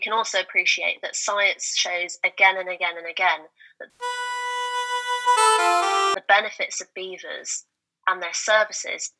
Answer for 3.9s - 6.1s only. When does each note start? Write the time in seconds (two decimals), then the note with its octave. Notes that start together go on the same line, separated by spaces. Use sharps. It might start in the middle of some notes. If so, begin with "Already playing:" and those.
4.02 B4
5.27 B4
5.37 A4
5.58 F4
5.82 G4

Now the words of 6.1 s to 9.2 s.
the benefits of beavers and their services